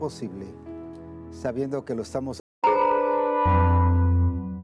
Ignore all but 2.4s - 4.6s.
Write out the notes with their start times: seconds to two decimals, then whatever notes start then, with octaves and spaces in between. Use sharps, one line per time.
2.64 D4 G#4 B4 C5 A#5
3.46 F2 F#3 C4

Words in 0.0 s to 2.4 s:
posible, sabiendo que lo estamos